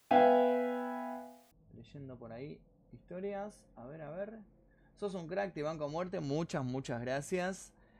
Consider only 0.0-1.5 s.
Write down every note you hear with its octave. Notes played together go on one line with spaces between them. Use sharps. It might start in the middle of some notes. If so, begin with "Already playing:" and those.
B3 B4 E5 F5 G5 G#5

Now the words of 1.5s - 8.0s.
leyendo por ahí historias. A ver, a ver. Sos un crack, te banco muerte. Muchas, muchas gracias.